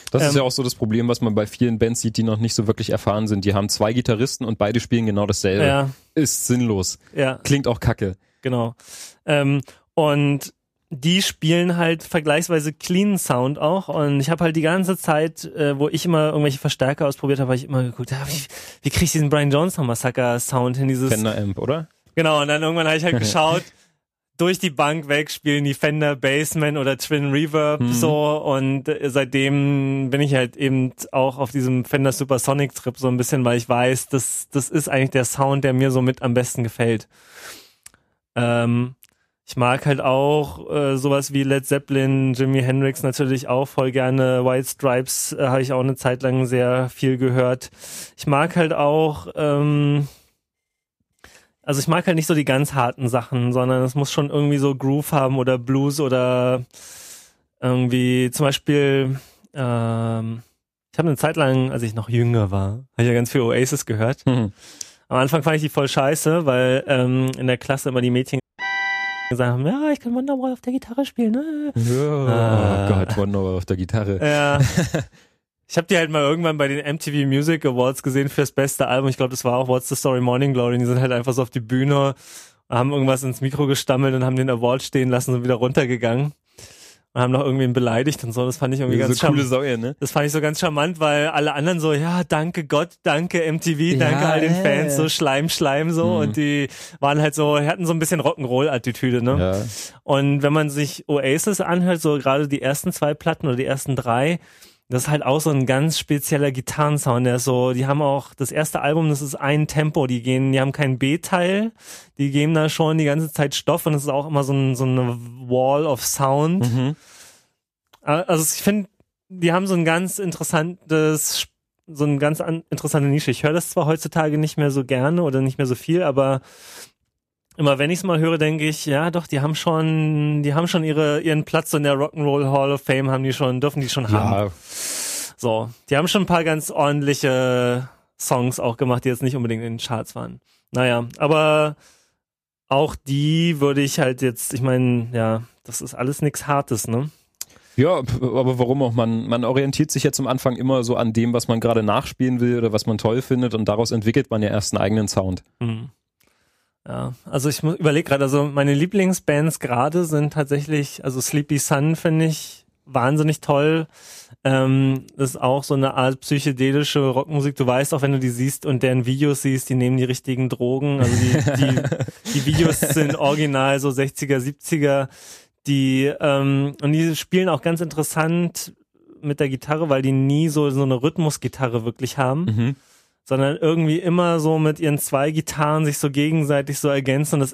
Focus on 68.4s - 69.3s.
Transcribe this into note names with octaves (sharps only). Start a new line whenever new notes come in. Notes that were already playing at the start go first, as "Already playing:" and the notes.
G5 B5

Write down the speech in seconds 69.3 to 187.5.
gesagt haben, ja, ich kann Wonderwall auf der Gitarre spielen. Ne? Ja, ah. Oh Gott, Wonderwall auf der Gitarre. Ja. Ich habe die halt mal irgendwann bei den MTV Music Awards gesehen fürs beste Album. Ich glaube, das war auch What's the Story Morning Glory. Die sind halt einfach so auf die Bühne, haben irgendwas ins Mikro gestammelt und haben den Award stehen lassen und wieder runtergegangen und haben noch irgendwen beleidigt und so. Das fand ich irgendwie ganz so coole Säue, ne? Das fand ich so ganz charmant, weil alle anderen so, ja, danke Gott, danke MTV, danke ja, all den Fans, so Schleim, Schleim so. Mhm. Und die waren halt so, hatten so ein bisschen Rock'n'Roll-Attitüde, ne? Ja. Und wenn man sich Oasis anhört, so gerade die ersten zwei Platten oder die ersten drei, das ist halt auch so ein ganz spezieller Gitarrensound, der ist so, die haben auch das erste Album, das ist ein Tempo, die gehen, die haben keinen B-Teil, die geben da schon die ganze Zeit Stoff und es ist auch immer so, ein, so eine Wall of Sound. Mhm. Also ich finde, die haben so ein ganz interessantes, so ein ganz an, interessante Nische. Ich höre das zwar heutzutage nicht mehr so gerne oder nicht mehr so viel, aber immer wenn ich es mal höre, denke ich, ja, doch, die haben schon, die haben schon ihre, ihren Platz in der Rock'n'Roll Hall of Fame, haben die schon, dürfen die schon haben. Ja. So, die haben schon ein paar ganz ordentliche Songs auch gemacht, die jetzt nicht unbedingt in den Charts waren. Naja, aber auch die würde ich halt jetzt, ich meine, ja, das ist alles nichts Hartes, ne? Ja, aber warum auch? Man, man orientiert sich jetzt am Anfang immer so an dem, was man gerade nachspielen will oder was man toll findet und daraus entwickelt man ja erst einen eigenen Sound. Mhm. Ja, also ich überlege gerade, also meine Lieblingsbands gerade sind tatsächlich, also Sleepy Sun finde ich wahnsinnig toll. Ähm, das ist auch so eine Art psychedelische Rockmusik. Du weißt auch, wenn du die siehst und deren Videos siehst, die nehmen die richtigen Drogen. Also die, die, die Videos sind original so 60er, 70er. Die, ähm, und die spielen auch ganz interessant mit der Gitarre, weil die nie so, so eine Rhythmusgitarre wirklich haben. Mhm sondern irgendwie immer so mit ihren zwei Gitarren sich so gegenseitig so ergänzen und das